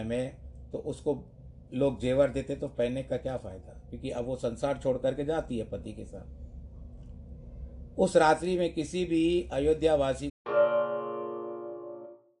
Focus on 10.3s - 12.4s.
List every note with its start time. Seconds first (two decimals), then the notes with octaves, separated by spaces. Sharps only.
10.46 A#2 C#3 D4 F4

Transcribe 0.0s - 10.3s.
में तो उसको लोग जेवर देते तो पहनने का क्या फ़ायदा? क्योंकि अब वो संसार छोड़ करके जाती है पति के साथ। उस रात्रि में किसी भी अयोध्या वासी